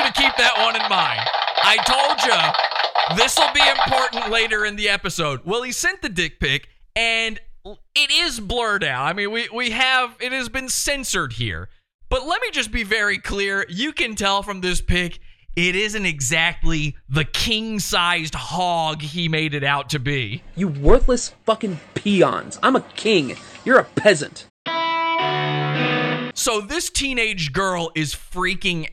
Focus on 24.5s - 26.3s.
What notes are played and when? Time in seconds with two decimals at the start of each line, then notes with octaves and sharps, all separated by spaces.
24.67 E4
25.19 D2 F#4
25.75 D#3 B3